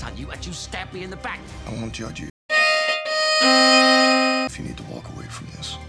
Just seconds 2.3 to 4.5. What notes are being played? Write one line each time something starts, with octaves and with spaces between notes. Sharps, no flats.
D#5 F5
D#5
C4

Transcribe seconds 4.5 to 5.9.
if you need to walk away from this.